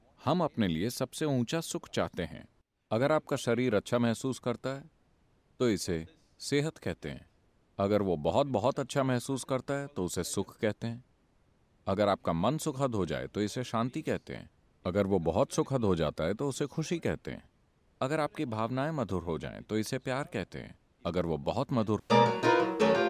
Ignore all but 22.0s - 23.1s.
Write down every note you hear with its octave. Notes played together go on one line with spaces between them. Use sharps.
F2 B2 G#3 A#3 A#4 D5
F#3
D#4 F4 A#4 B4
F#3
D#2 F#3 A3 C#4 C#5
F4 G4 B4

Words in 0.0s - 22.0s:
हम अपने लिए सबसे ऊँचा सुख चाहते हैं। अगर आपका शरीर अच्छा महसूस करता है तो इसे सेहत कहते हैं। अगर वो बहुत बहुत अच्छा महसूस करता है तो उसे सुख कहते हैं। अगर आपका मन सुखद हो जाए तो इसे शांति कहते हैं। अगर वो बहुत सुखद हो जाता है तो उसे खुशी कहते हैं। अगर आपकी भावनाएँ मधुर हो जाएँ तो इसे प्यार कहते हैं। अगर वो बहुत मधुर